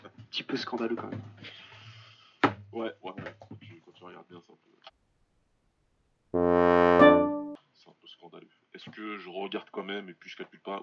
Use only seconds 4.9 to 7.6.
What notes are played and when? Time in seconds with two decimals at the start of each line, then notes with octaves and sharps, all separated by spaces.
6.35 F2
7.00 D4 D5